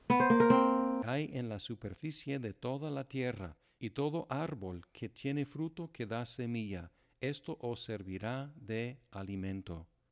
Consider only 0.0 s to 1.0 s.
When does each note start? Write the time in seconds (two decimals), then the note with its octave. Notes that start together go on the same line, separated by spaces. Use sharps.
0.10 B3
0.20 C5
0.30 A#3
0.40 A#4
0.50 C4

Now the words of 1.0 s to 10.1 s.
hay en la superficie de toda la tierra, y todo árbol que tiene fruto que da semilla, esto os servirá de alimento.